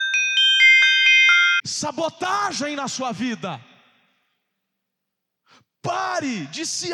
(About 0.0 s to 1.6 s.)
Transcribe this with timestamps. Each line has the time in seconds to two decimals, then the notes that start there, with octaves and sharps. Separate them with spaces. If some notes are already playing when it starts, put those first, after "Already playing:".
Already playing: G6
0.14 D#7
0.37 G7
0.60 C7
0.82 G6
1.06 D#7
1.29 F6